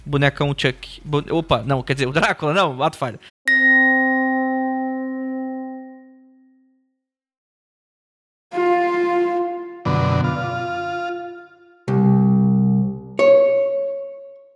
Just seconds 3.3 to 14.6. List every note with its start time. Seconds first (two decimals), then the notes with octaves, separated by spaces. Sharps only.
3.48 C4 A#6
8.53 F4
9.85 F#2 B2 D3
10.24 F4
11.88 C2
13.19 C#5